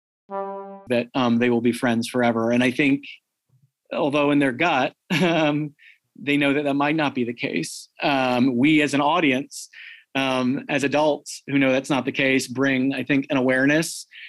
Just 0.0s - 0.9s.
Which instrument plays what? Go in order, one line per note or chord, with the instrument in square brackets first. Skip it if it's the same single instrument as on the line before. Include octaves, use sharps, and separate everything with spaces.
[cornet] G3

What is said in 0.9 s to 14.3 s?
that um, they will be friends forever. And I think, although in their gut, um, they know that that might not be the case. Um, we, as an audience, um, as adults who know that's not the case, bring I think an awareness